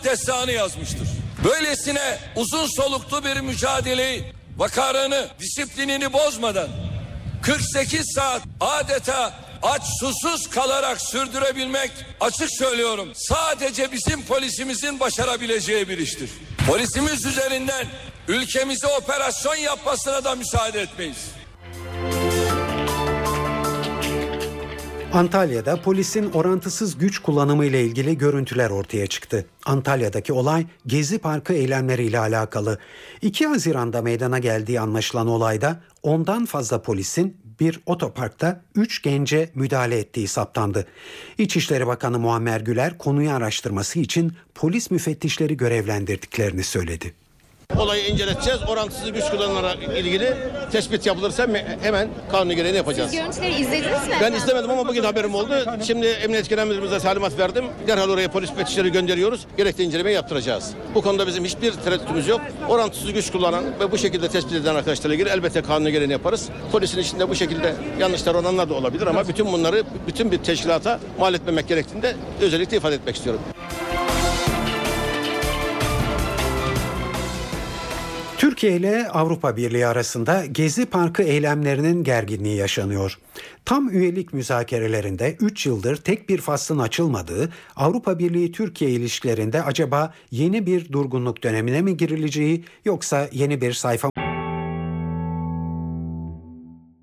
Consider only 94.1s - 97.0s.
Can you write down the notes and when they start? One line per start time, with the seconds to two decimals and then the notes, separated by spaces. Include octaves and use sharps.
94.17 E2 G4 A4 C#5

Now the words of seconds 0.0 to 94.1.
destanı yazmıştır. Böylesine uzun soluklu bir mücadeleyi, vakarını, disiplinini bozmadan 48 saat adeta aç susuz kalarak sürdürebilmek açık söylüyorum sadece bizim polisimizin başarabileceği bir iştir. Polisimiz üzerinden ülkemize operasyon yapmasına da müsaade etmeyiz. Antalya'da polisin orantısız güç kullanımı ile ilgili görüntüler ortaya çıktı. Antalya'daki olay Gezi Parkı eylemleriyle alakalı. 2 Haziran'da meydana geldiği anlaşılan olayda ondan fazla polisin bir otoparkta 3 gence müdahale ettiği saptandı. İçişleri Bakanı Muammer Güler konuyu araştırması için polis müfettişleri görevlendirdiklerini söyledi. Olayı inceleteceğiz. Orantısız güç kullanımlara ilgili tespit yapılırsa hemen kanunu gereğini yapacağız. Siz görüntüleri izlediniz mi? Ben izlemedim ama bugün haberim oldu. Şimdi Emniyet Genel Müdürümüze talimat verdim. Derhal oraya polis müfettişleri gönderiyoruz. Gerekli incelemeyi yaptıracağız. Bu konuda bizim hiçbir tereddütümüz yok. Orantısız güç kullanan ve bu şekilde tespit edilen arkadaşlarla ilgili elbette kanunu gereğini yaparız. Polisin içinde bu şekilde yanlışlar olanlar da olabilir ama bütün bunları bütün bir teşkilata mal etmemek gerektiğini de özellikle ifade etmek istiyorum. Türkiye ile Avrupa Birliği arasında Gezi Parkı eylemlerinin gerginliği yaşanıyor. Tam üyelik müzakerelerinde 3 yıldır tek bir faslın açılmadığı Avrupa Birliği Türkiye ilişkilerinde acaba yeni bir durgunluk dönemine mi girileceği yoksa yeni bir sayfa